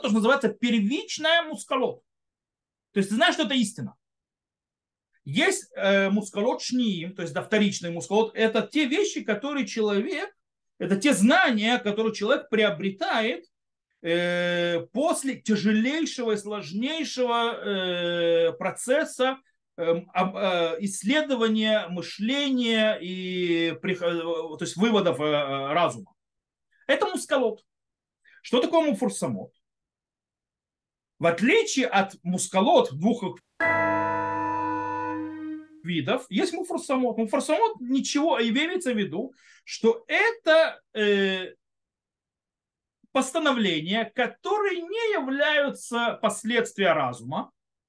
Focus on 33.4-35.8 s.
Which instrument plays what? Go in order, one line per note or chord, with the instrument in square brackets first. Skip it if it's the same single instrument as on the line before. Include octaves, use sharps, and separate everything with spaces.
[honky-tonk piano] G#1 E5 [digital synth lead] D#4 [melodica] B4 A5 [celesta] G#6 B6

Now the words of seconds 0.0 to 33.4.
то, что называется первичное мускалот. То есть ты знаешь, что это истина. Есть э, мускалот шниим, то есть да, вторичный мускалот. Это те вещи, которые человек это те знания, которые человек приобретает э, после тяжелейшего и сложнейшего э, процесса эм, э, исследования мышления и то есть выводов разума. Это мускалот. Что такое муфурсамот? В отличие от мускалот двух